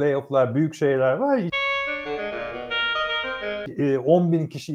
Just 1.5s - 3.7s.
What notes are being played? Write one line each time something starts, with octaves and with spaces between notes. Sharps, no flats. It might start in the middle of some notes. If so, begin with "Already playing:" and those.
C#5
D4
D3
G#3
A#2
B2
A#4
D#5
A#4
C4
G#3